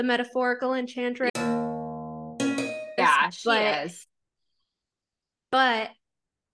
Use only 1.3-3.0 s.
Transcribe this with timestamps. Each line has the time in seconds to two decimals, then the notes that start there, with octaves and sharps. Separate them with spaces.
1.35 D#2
2.40 C#4
2.58 D#5